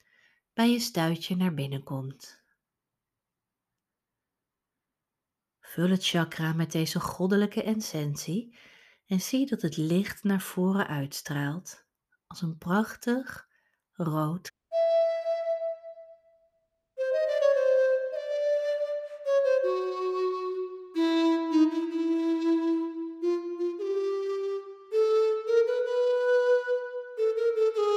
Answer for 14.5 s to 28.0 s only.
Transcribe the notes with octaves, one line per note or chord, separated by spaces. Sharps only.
E5
C5
D#5
D5
C#5
C5
D#5
D5
C#5
C5
F#4
E4
D#4
E4
E4
F4
F4
G#4
G4
A4
A#4
B4
B4
A4
A#4
A4
A4
G#4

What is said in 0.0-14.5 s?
bij je stuitje naar binnen komt. Vul het chakra met deze goddelijke essentie en zie dat het licht naar voren uitstraalt als een prachtig rood